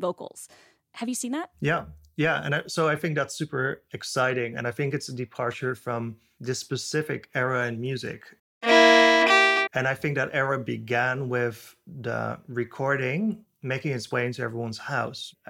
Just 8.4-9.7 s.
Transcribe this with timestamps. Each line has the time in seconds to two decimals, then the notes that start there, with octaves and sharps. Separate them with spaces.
8.64 A#3 E4
9.29 G4